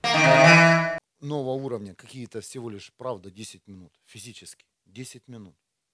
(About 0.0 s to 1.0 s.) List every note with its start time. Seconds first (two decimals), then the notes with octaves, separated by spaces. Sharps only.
0.04 A#3
0.14 D#3
0.24 C3
0.34 D#3
0.44 E3